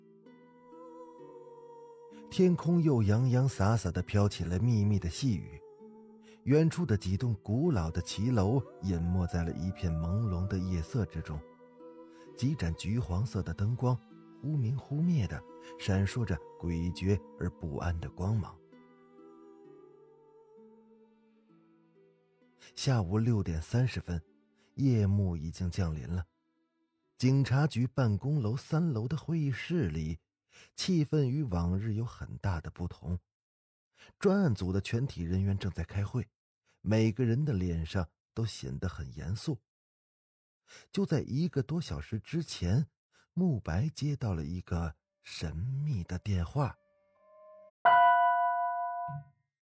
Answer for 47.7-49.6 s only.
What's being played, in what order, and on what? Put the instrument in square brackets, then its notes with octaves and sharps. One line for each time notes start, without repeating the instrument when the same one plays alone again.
[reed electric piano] F5 B5 F#6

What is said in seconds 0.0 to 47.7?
天空又洋洋洒洒的飘起了密密的细雨，远处的几栋古老的骑楼隐没在了一片朦胧的夜色之中，几盏橘黄色的灯光忽明忽灭的闪烁着诡谲而不安的光芒。下午六点三十分，夜幕已经降临了。警察局办公楼三楼的会议室里，气氛与往日有很大的不同。专案组的全体人员正在开会，每个人的脸上都显得很严肃。就在一个多小时之前，慕白接到了一个神秘的电话。